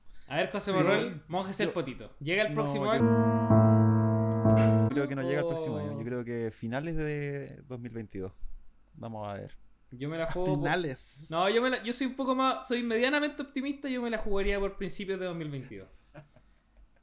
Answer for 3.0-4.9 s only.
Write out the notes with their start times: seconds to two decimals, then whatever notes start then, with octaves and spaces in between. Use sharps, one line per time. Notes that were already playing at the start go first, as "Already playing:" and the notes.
Already playing: A2 A#3
3.50 A2
4.45 A2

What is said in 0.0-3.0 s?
A ver, José Sí. Morrol, monjes el Yo- potito. ¿Llega el próximo no, año?